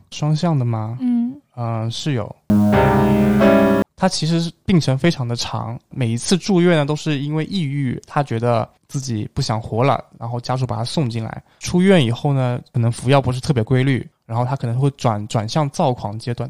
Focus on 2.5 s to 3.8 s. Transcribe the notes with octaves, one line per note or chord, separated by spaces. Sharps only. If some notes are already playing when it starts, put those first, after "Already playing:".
Already playing: G#2
C#2 C3 G3
G3 C#4 E4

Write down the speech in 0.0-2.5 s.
双向的吗？嗯嗯，是有。